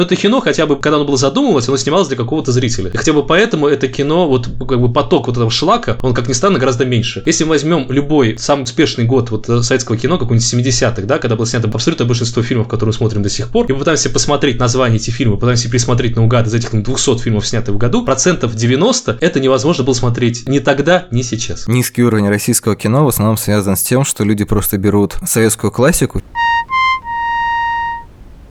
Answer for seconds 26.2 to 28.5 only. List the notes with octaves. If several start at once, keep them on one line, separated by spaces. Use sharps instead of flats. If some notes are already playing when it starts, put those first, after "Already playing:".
A#5
C6
A#5